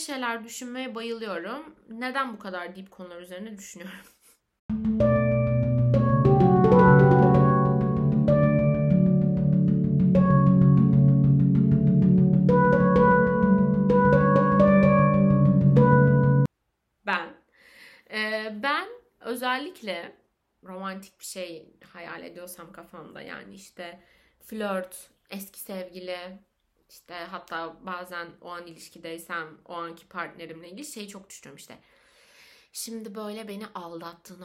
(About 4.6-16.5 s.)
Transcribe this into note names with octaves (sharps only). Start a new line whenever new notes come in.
A3
A3
B2 D5
B2
B2
B2
B2
B2
A3 C#5
C#3
C#3 G4
F#3 F#4
A3
A4
F#3 B4
A4
C#3
G4
C#3
F#4
A3 C#5
C#3 C#5
C#3
A3
A3
D3
A3
D3 D5
A3
D3
D3
F#3
D3
A3
D3
F#3
A3
C#3
F#3
F#3 C#5
C#3
F#3
C#3
A3
C#3
A3
C#3
F#3
A3
D3
F#3
F#3
D3
F#3
A3 B4
A3
C#5
F#3
A3 B4
A3
A3
G3
D3
G3
G3 B4
D3
C#5
G3
G3 C#5
G3
D5
G3
D3 C#5
D3
G3
C#3
F#3
C#3
A3 B4
C#3
C#3
C#3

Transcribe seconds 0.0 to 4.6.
şeyler düşünmeye bayılıyorum. Neden bu kadar deep konular üzerine düşünüyorum?